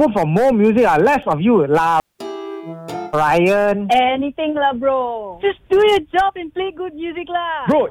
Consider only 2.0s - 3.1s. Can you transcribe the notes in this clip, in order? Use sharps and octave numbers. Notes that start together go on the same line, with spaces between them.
E4 G4 G#4
E3
G#2 F3 A4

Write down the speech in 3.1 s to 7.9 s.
Ryan. Anything lah, bro. Just do your job and play good music lah. Bro,